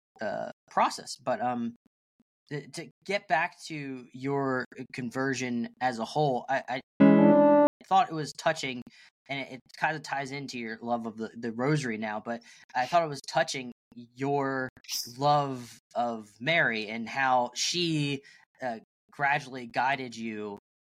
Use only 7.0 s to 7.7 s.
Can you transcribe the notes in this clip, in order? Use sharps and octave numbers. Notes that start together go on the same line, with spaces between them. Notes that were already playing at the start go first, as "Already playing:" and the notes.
Already playing: E3 G#3 C#4
D4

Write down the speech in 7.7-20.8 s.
thought it was touching, and it, it kind of ties into your love of the, the rosary now. But I thought it was touching your love of Mary and how she uh, gradually guided you